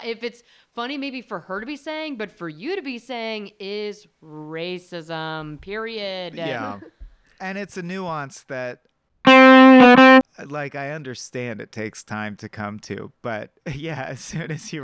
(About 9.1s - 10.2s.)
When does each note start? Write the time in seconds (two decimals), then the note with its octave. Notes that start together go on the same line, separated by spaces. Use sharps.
9.27 C4
9.80 B3
9.98 C4